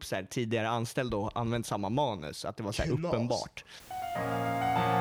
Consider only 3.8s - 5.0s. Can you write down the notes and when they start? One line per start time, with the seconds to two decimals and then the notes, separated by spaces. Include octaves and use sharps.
3.91 F#5
4.02 F5
4.15 A#2 F3 A#3 C#4 D#5
4.31 F5
4.45 F5
4.62 F#5
4.76 A#2 F3 A#3 C#4 A5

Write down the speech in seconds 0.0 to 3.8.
så här tidigare anställda och använt samma manus. Att det var så här uppenbart.